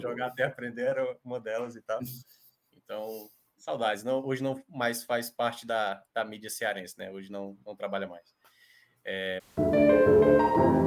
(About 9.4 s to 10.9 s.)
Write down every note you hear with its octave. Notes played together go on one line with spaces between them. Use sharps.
D2 D3 A3 E5
D5
C5
D2 D3 A3 A4
C5
A#5
F1 F2 C3 E3 A#5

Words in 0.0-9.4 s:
Jogar até aprender era uma delas e tal. Então, saudades. Não, hoje não mais faz parte da, da mídia cearense, né? Hoje não, não trabalha mais. É,